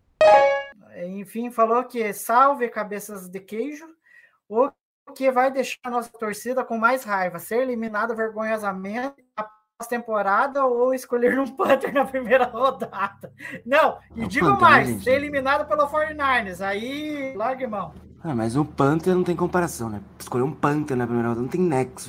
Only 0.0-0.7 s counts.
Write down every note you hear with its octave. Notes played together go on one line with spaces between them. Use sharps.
D#5
G#5
C#5